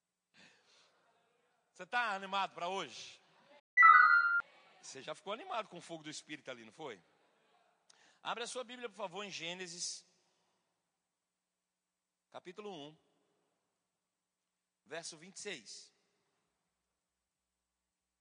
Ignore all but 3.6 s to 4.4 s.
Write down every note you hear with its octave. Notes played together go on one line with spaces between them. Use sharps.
B6
E6
D#6
F#6
F6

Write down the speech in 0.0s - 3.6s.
Você está animado para hoje?